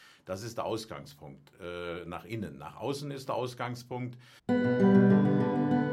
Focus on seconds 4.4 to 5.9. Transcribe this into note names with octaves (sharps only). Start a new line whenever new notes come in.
B3
B2
G3
B2
D3
B3
D3
B3
B3